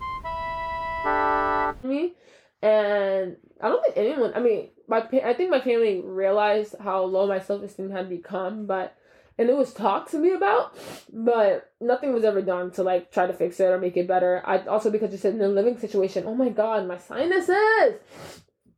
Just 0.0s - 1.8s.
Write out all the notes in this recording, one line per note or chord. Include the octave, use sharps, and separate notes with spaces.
C6
E5 B5
D4 G4 A4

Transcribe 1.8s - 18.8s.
me and I don't think anyone. I mean, my I think my family realized how low my self esteem had become, but and it was talked to me about, but nothing was ever done to like try to fix it or make it better. I also because you said in the living situation. Oh my god, my sinuses.